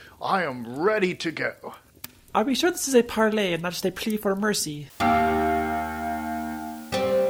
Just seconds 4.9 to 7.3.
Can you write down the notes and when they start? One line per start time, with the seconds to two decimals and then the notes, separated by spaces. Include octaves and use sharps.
5.00 D#2 G4 F5 E6
6.92 G3 C4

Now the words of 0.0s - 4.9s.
I am ready to go. Are we sure this is a parley and not just a plea for mercy?